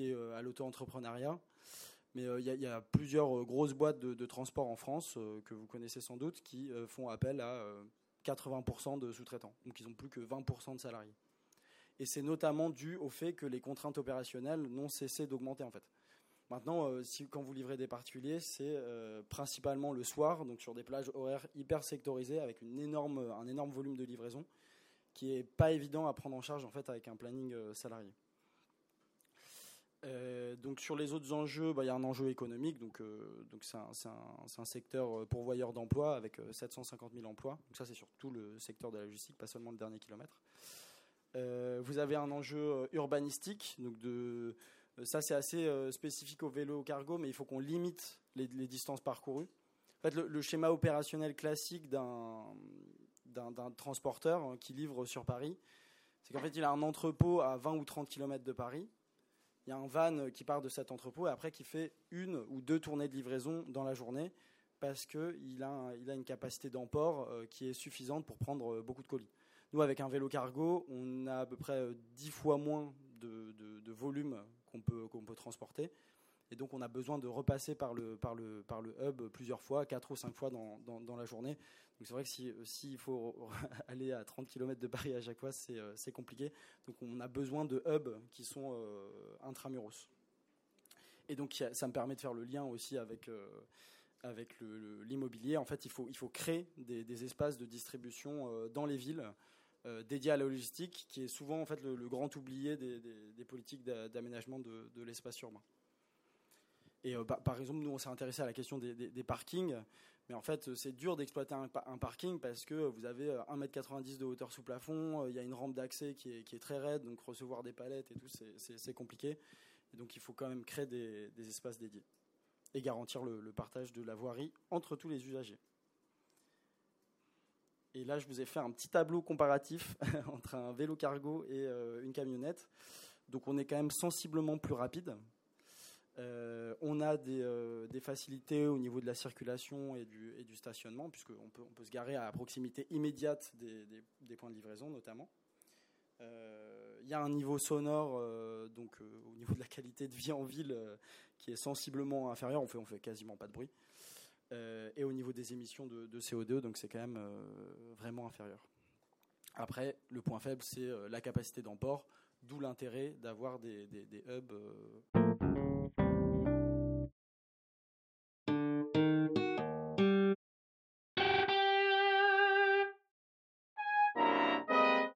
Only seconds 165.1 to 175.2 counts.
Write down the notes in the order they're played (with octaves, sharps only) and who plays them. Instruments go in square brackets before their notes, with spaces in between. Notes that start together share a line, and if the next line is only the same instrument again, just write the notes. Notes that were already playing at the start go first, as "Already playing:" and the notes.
[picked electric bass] A2 F3 A3 A#3
G1 C#2 F#2
D#1 G#1 C#3
A1 D#2 C3 G3
C2 D4
[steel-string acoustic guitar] D3
D#3
F#4
D#2
G3
[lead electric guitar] F#4 G4
G4
[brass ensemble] G#5
C2 F#2 A#3 D4 E4 A#5
G3 G#3 A#3 C4 B4 D#5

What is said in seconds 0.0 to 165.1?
liées euh, à l'auto-entrepreneuriat. Mais il y, a plusieurs grosses boîtes de, transport en France que vous connaissez sans doute qui font appel à 80% de sous-traitants. Donc ils n'ont plus que 20% de salariés. Et c'est notamment dû au fait que les contraintes opérationnelles n'ont cessé d'augmenter en fait. Maintenant, euh, quand vous livrez des particuliers, c'est euh, principalement le soir, donc sur des plages horaires hyper sectorisées, avec un énorme volume de livraison, qui n'est pas évident à prendre en charge en fait avec un planning euh, salarié. Donc sur les autres enjeux, bah, il y a un enjeu économique, donc donc c'est un, secteur pourvoyeur d'emplois avec 750 000 emplois. Donc ça c'est sur tout le secteur de la logistique, pas seulement le dernier kilomètre. vous avez un enjeu urbanistique, donc de euh, ça, c'est assez euh, spécifique au vélo cargo, mais il faut qu'on limite les, distances parcourues. En fait, le, schéma opérationnel classique d'un transporteur hein, qui livre sur Paris, c'est qu'en fait, il a un entrepôt à 20 ou 30 km de Paris. Il y a un van qui part de cet entrepôt et après qui fait une ou deux tournées de livraison dans la journée parce qu'il a, une capacité d'emport euh, qui est suffisante pour prendre beaucoup de colis. Nous, avec un vélo cargo, on a à peu près 10 fois moins de, volume qu'on peut transporter. Et donc, on a besoin de repasser par le, par le, par le hub plusieurs fois, quatre ou cinq fois dans, dans, la journée. Donc, c'est vrai que s'il si, faut aller à 30 km de Paris à chaque fois, c'est, euh, c'est compliqué. Donc, on a besoin de hubs qui sont euh, intramuros. Et donc, ça me permet de faire le lien aussi avec, euh, avec l'immobilier. En fait, il faut, il faut créer des, des espaces de distribution dans les villes euh, dédié à la logistique, qui est souvent en fait le, grand oublié des, politiques d'aménagement de, l'espace urbain. Et euh, par exemple, nous, on s'est intéressé à la question des, parkings, mais en fait, c'est dur d'exploiter un, parking parce que vous avez 1m90 de hauteur sous plafond, il y a une rampe d'accès qui est, très raide, donc recevoir des palettes et tout, c'est compliqué. Et donc, il faut quand même créer des, espaces dédiés et garantir le partage de la voirie entre tous les usagers. Et là, je vous ai fait un petit tableau comparatif entre un vélo cargo et euh, une camionnette. Donc, on est quand même sensiblement plus rapide. Euh, on a euh, des, facilités au niveau de la circulation et du, stationnement, puisqu'on peut, on peut se garer à proximité immédiate des, points de livraison, notamment. Il y a un niveau sonore, donc au niveau de la qualité de vie en ville, qui est sensiblement inférieur. On fait, fait quasiment pas de bruit. Euh, et au niveau des émissions de, CO2, donc c'est quand même euh, vraiment inférieur. Après, le point faible, c'est euh, la capacité d'emport, d'où l'intérêt d'avoir des, hubs